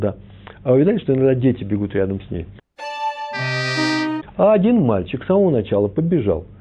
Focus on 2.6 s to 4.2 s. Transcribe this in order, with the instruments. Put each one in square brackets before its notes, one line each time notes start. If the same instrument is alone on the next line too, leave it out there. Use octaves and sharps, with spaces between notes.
[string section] D5 A5
[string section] C3 D#5 [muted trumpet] G4
[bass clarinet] D#4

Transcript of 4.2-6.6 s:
А один мальчик с самого начала побежал.